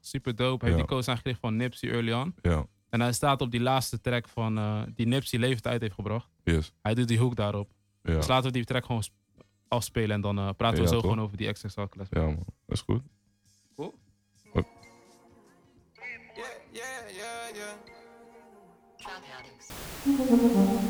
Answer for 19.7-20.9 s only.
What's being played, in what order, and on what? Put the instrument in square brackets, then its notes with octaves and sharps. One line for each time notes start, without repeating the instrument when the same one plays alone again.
[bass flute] C#4
C4
A#3
A#3
G3